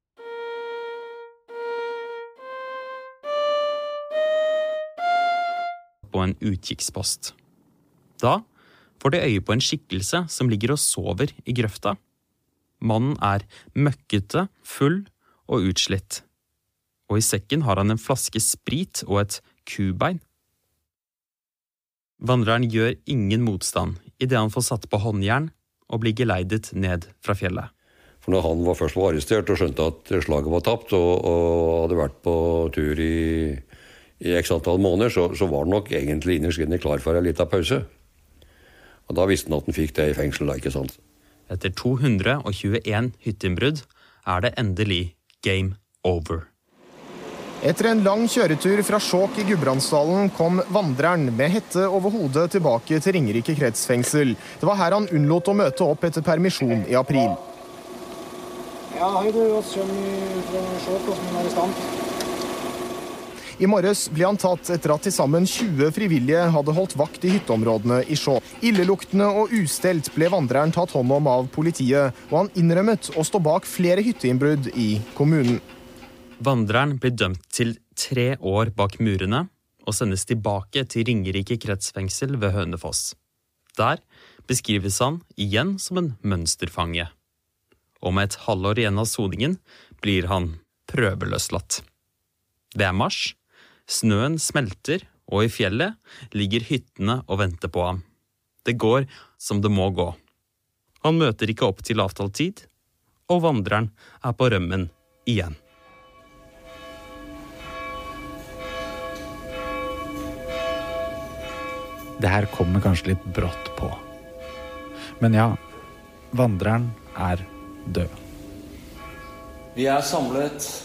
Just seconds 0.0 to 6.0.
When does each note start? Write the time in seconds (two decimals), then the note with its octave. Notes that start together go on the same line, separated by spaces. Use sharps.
0.23 A#4
1.53 A#4
2.40 C5
3.26 D5
4.13 D#5
5.00 F5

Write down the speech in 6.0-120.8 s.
på en utkikkspost. Da får de øye på en skikkelse som ligger og sover i grøfta. Mannen er møkkete, full og utslitt. Og i sekken har han en flaske sprit og et kubein. Vandreren gjør ingen motstand idet han får satt på håndjern og blir geleidet ned fra fjellet. For når han var først var arrestert og skjønte at slaget var tapt, og, og hadde vært på tur i, i x antall måneder, så, så var han nok egentlig innerst inne klar for en liten pause. Og da visste han at han fikk det i fengsel, da, ikke sant. Etter 221 hytteinnbrudd er det endelig game over. Etter en lang kjøretur fra Skjåk i Gudbrandsdalen kom vandreren med hette over hodet tilbake til Ringerike kretsfengsel. Det var her han unnlot å møte opp etter permisjon i april. Ja, hei du. Vi kommer fra Skjåk som en arrestant. I morges ble han tatt etter at til sammen 20 frivillige hadde holdt vakt i hytteområdene i Skjå. Illeluktende og ustelt ble vandreren tatt hånd om av politiet, og han innrømmet å stå bak flere hytteinnbrudd i kommunen. Vandreren blir dømt til tre år bak murene og sendes tilbake til Ringerike kretsfengsel ved Hønefoss. Der beskrives han igjen som en mønsterfange. Og med et halvår igjen av soningen blir han prøveløslatt. Det er mars, snøen smelter, og i fjellet ligger hyttene og venter på ham. Det går som det må gå. Han møter ikke opp til avtalt tid, og vandreren er på rømmen igjen. Det her kommer kanskje litt brått på. Men ja, vandreren er død. Vi er samlet